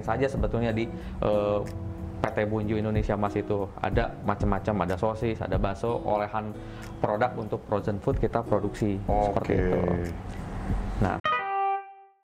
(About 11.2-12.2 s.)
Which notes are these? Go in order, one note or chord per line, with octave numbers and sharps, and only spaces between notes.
D#5
B4
G4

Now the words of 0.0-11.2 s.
saja sebetulnya di eh, PT Bunju Indonesia Mas itu ada macam-macam, ada sosis, ada bakso, olehan produk untuk frozen food kita produksi seperti Oke. itu. Nah,